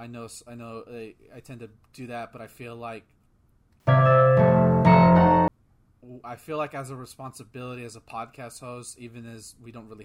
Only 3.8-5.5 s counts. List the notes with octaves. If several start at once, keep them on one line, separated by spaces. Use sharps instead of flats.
C3 D5 F5 G#6 B6
E6 A6
F1 A3
F1 A#5 C#7 E7
D#4 A4 F#5 A#5 C#6